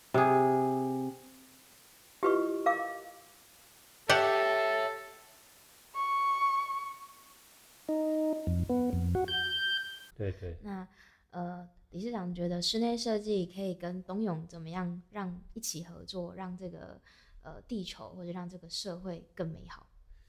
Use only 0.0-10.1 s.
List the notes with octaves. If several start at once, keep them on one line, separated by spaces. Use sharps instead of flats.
C3 G#4
E4 F4 G4 B4 D#5 C#6
A#4 F5 D6
G4 A4 C#5 E5 F#5 A5
C#6
D#4
F2
B3
F2
F#4
G6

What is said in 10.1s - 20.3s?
对对。那呃，理事长觉得室内设计可以跟东永怎么样让一起合作，让这个呃地球或者让这个社会更美好？